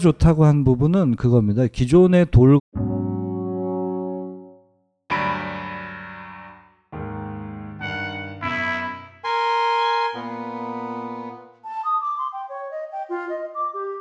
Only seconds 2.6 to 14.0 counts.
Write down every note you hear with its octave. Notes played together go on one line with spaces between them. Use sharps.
G#2 B2 F#3 C#4
D2 G2 F#3 D4 B5 D7
D#2 G#2 D#3
G2 D#3 F#5
F#2 B2 E4
A#4 G#5 C6
A#2 B3
A5
D#6
D6
C6
G5
C#5
D#5
G5
F4
D#5
D6
G4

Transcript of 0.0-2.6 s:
좋다고 한 부분은 그겁니다. 기존의 돌